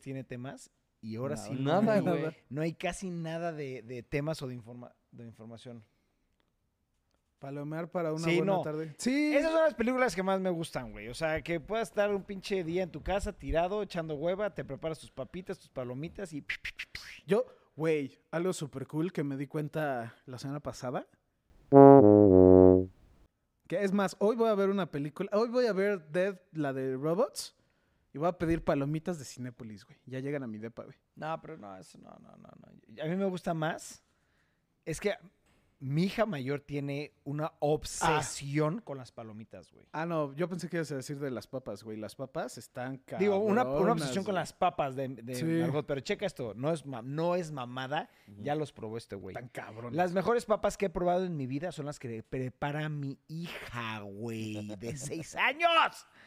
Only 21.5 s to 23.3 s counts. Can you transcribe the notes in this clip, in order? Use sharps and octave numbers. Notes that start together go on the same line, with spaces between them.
C#3
G#2
F#2